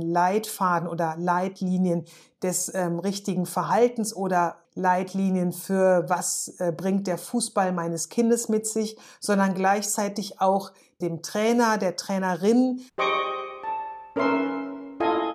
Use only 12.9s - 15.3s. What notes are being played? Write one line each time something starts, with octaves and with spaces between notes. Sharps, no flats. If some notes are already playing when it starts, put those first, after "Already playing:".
G4 C5 D#5 C#6 D6
A5
C#4 A#4 B4 E5 C6
E4 F4 A4 D#5 F5 G#5